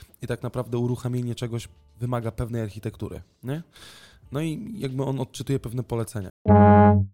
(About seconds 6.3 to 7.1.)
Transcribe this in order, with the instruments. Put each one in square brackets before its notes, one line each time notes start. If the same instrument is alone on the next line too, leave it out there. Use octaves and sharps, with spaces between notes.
[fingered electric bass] G2 [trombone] G#3